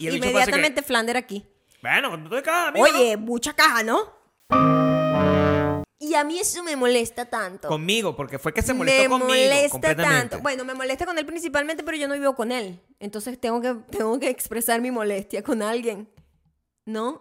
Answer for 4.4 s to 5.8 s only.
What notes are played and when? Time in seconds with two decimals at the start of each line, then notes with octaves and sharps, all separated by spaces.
4.52 D#3 C4 D#5 D6 D#6
5.11 F#2 D3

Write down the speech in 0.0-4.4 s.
Y Inmediatamente Flander aquí. Bueno, no te cagas, Oye, mucha caja, ¿no?